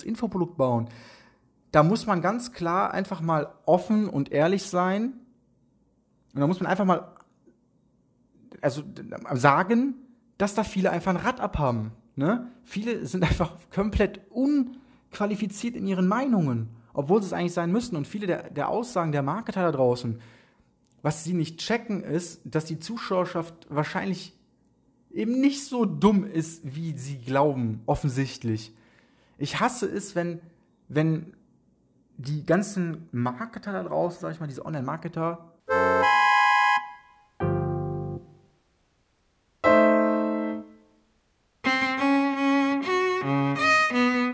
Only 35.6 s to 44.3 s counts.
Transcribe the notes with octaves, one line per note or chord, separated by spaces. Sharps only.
F#2 A4 C5
G#5 B5 C6
G1 F3 G4 G5
A3 D#4 C5 E5
C4
C#4
C#4
F#4
C#3
D#5
B3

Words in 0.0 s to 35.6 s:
Infoprodukt bauen. Da muss man ganz klar einfach mal offen und ehrlich sein. Und da muss man einfach mal also sagen, dass da viele einfach ein Rad abhaben. Ne? Viele sind einfach komplett unqualifiziert in ihren Meinungen, obwohl sie es eigentlich sein müssten. Und viele der, der Aussagen der Marketer da draußen, was sie nicht checken, ist, dass die Zuschauerschaft wahrscheinlich eben nicht so dumm ist, wie sie glauben, offensichtlich. Ich hasse es, wenn, wenn die ganzen Marketer da draußen, sag ich mal, diese Online-Marketer,